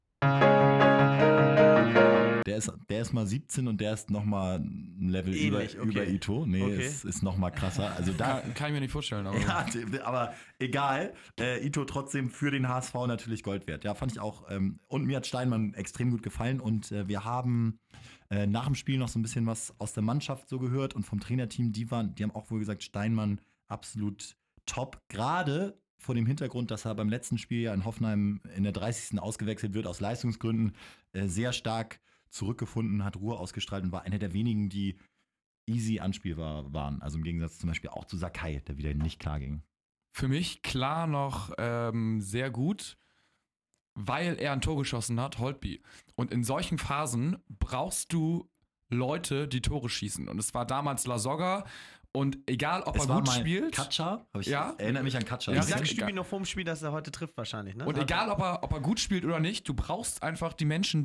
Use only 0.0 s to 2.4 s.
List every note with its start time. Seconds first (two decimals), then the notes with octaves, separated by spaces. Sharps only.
0.22 C#3
0.41 G#3 C#4 G#4 C#5
0.60 C#3
0.80 G#3 C#4 G#4 C#5
0.99 C#3
1.18 G#3 D#4 A#4
1.37 C#3
1.57 G#3 D#4 A#4
1.76 A#2
1.95 G#3 F4 A#4 C#5
2.14 A#2